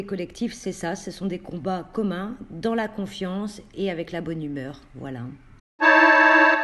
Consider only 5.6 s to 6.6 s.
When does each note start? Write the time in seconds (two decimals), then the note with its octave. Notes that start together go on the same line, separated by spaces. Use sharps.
5.81 D#4 E4 C#5 A5